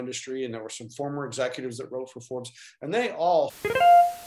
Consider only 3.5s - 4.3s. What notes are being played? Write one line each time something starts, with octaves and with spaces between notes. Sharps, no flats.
G#4
A#4
C5
F5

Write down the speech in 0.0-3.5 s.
industry, and there were some former executives that wrote for Forbes. And they all